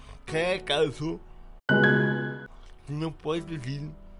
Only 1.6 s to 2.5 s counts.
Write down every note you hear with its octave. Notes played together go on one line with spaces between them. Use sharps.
C#2 B2 G#3 F#6
G#6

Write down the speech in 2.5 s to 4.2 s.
tú no puedes decir